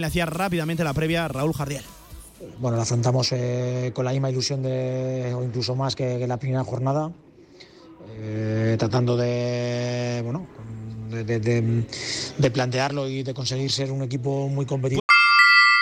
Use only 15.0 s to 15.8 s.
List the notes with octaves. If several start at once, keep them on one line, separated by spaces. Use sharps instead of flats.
D6 F6 C7
B6